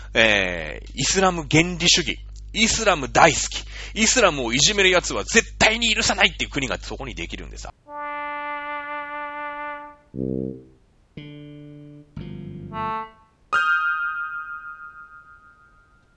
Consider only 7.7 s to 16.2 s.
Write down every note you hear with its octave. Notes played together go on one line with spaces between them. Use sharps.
D4
C2
D3
G1 F#2 F3
A3
D#6 F6 G6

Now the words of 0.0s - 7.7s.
えー、イスラム原理主義。イスラム大好き。イスラムをいじめる奴は絶対に許さないっていう国がそこにできるんです。